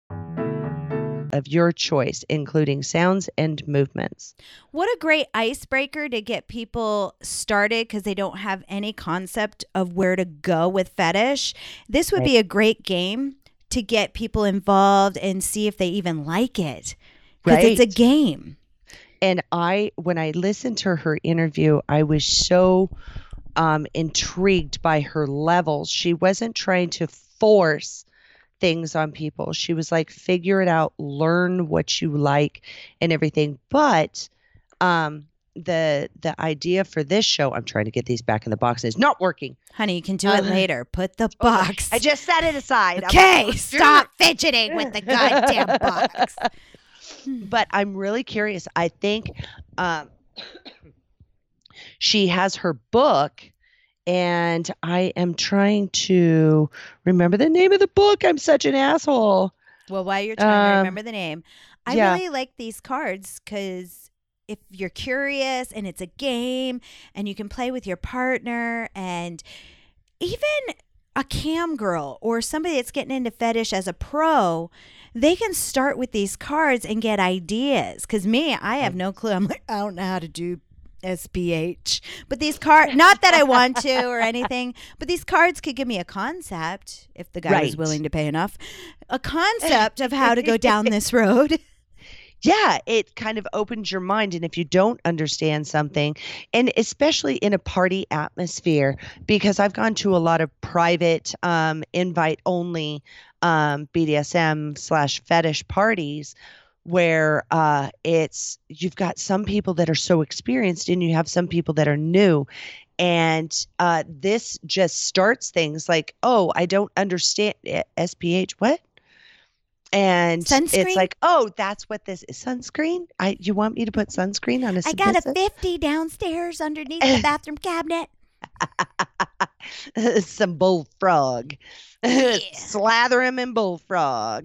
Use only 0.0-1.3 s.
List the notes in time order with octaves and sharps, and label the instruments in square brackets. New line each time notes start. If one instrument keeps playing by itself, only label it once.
[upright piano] E2 [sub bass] G2
[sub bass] E3
[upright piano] B2 A3 E4 A4
[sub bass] D3
[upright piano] E2
B2 A3 E4 A4